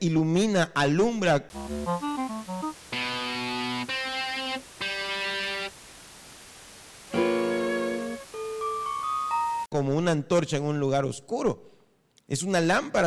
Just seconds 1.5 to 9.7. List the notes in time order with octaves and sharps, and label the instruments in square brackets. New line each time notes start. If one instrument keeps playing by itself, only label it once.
[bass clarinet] C#2
D2
F3
D4
C4
A3
F#3
D#4
[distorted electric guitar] B2
C4
G3
[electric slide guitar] A#3 G#4 A#4 [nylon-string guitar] F4 B4 G5 [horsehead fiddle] C#5
[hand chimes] A4
D6
C#6
D#6
A#5